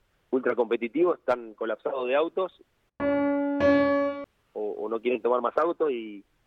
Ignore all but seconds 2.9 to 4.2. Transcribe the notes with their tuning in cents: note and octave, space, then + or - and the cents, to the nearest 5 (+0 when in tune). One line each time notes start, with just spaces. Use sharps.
C#4 +40
C#4 +30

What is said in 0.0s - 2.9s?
ultra competitivos están colapsados de autos